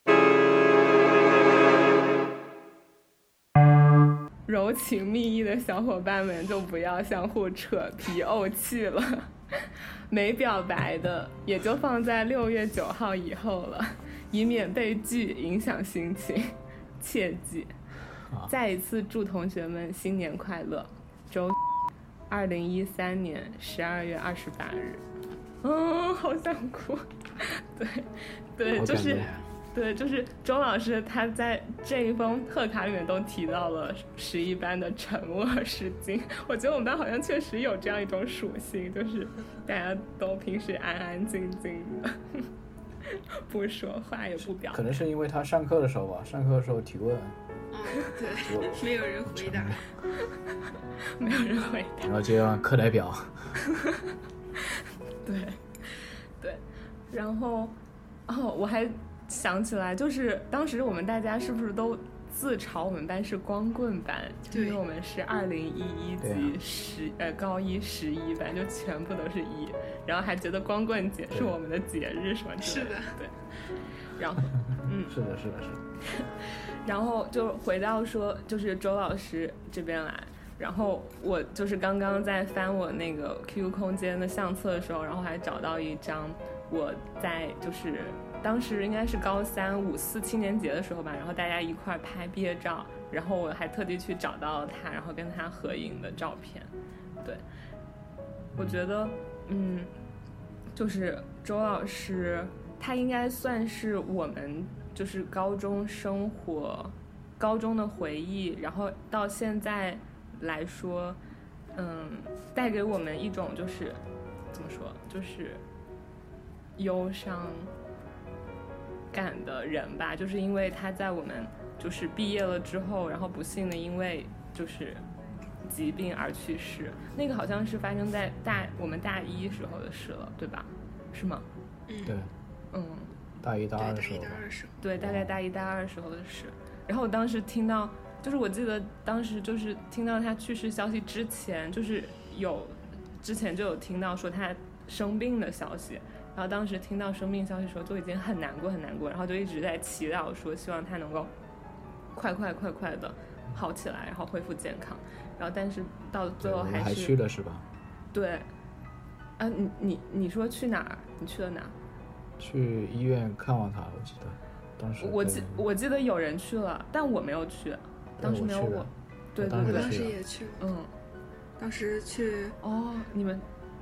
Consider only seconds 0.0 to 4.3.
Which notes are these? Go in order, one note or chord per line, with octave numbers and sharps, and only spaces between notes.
C#3 F3 G3 A3 E4 G#4
D3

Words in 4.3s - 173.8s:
柔情蜜意的小伙伴们就不要相互扯皮怄气了。没表白的也就放在六月九号以后了，以免被拒影响心情。切记。再一次祝同学们新年快乐。周，二零一三年十二月二十八日。嗯，好想哭。对，对，就是。对，就是周老师，他在这一封贺卡里面都提到了十一班的沉默是金。我觉得我们班好像确实有这样一种属性，就是大家都平时安安静静的，不说话也不表。可能是因为他上课的时候吧，上课的时候提问，嗯，对，没有人回答，没有人回答，然后就要课代表。对，对，然后哦，我还。想起来，就是当时我们大家是不是都自嘲我们班是光棍班？因为我们是二零一一级十呃高一十一班，就全部都是一，然后还觉得光棍节是我们的节日，什么之类的。对。然后，嗯， 是的，是的，是的。然后就回到说，就是周老师这边来，然后我就是刚刚在翻我那个 QQ 空间的相册的时候，然后还找到一张 我在就是。当时应该是高三五四青年节的时候吧，然后大家一块拍毕业照，然后我还特地去找到了他，然后跟他合影的照片。对，我觉得，嗯，就是周老师，他应该算是我们就是高中生活、高中的回忆，然后到现在来说，嗯，带给我们一种就是怎么说，就是忧伤。感的人吧，就是因为他在我们就是毕业了之后，然后不幸的因为就是疾病而去世。那个好像是发生在大我们大一时候的事了，对吧？是吗？嗯，对，嗯，大一大二的时候，对，大概大一大二时候的事。然后我当时听到，就是我记得当时就是听到他去世消息之前，就是有之前就有听到说他生病的消息。然后当时听到生病消息的时候，就已经很难过很难过，然后就一直在祈祷说，希望他能够快快快快的好起来，然后恢复健康。然后但是到最后还是去了是吧？对，啊，你你你说去哪儿？你去了哪？去医院看望他，我记得当时我记我记得有人去了，但我没有去，当时没有我。对对对，当时也去了。嗯，当时去哦，你们。